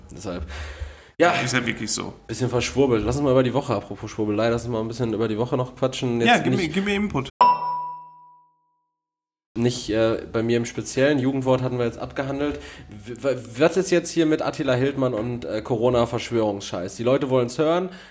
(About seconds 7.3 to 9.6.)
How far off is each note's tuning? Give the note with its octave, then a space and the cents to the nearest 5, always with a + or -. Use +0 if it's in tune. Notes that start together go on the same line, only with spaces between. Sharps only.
B5 -10